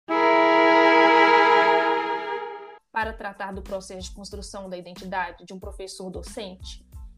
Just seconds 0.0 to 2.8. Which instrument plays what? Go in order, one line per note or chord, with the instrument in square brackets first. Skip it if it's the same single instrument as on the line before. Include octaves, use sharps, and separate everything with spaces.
[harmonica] E4 [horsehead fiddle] G#4 A#4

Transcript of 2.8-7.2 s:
para tratar do processo de construção da identidade de um professor docente?